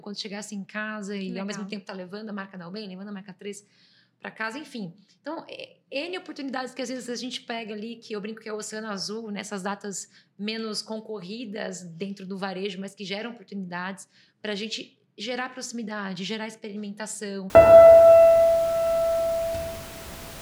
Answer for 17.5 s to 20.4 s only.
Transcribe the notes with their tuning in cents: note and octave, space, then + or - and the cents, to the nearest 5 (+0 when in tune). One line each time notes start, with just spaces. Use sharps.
E5 +10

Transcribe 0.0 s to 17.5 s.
quando chegasse em casa e ao mesmo tempo tá levando a marca da Albem, levando a marca 3 para casa, enfim. Então, é, N oportunidades que às vezes a gente pega ali, que eu brinco que é o Oceano Azul, nessas datas menos concorridas dentro do varejo, mas que geram oportunidades para a gente gerar proximidade, gerar experimentação,